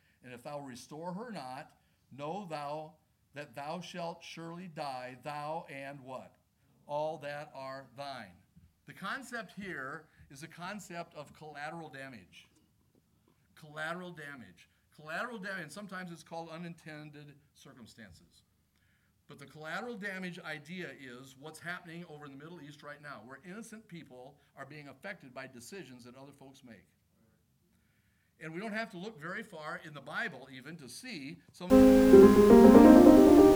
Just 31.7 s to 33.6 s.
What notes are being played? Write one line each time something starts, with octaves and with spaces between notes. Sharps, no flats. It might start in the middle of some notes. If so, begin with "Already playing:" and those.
Already playing: G#3 C4
G3
G#3
G#3
G3 A#3
G#3 C4
A#3 D4
C4 D#4
D4 F4
C4 D#4
D#4 G4
D4 F4
D#4 G4